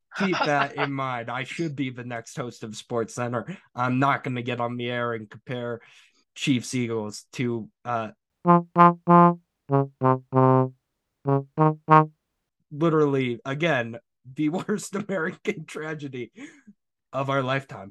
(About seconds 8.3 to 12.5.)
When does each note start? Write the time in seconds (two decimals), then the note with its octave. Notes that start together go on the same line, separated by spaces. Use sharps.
8.46 F3
8.77 F3
9.08 F3
9.71 C#3
10.02 C3
10.33 C3
11.26 C#3
11.58 D#3
11.89 D#3